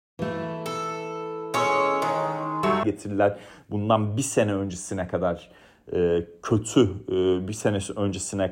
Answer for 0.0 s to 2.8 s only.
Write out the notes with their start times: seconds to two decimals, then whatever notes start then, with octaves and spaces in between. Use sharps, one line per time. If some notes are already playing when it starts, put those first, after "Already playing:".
0.19 E3 A3
0.66 A4
1.54 G#3 C#4 C#5 C#6 E6
2.02 D#3 G#3
2.63 F#3 G3 A3 C#6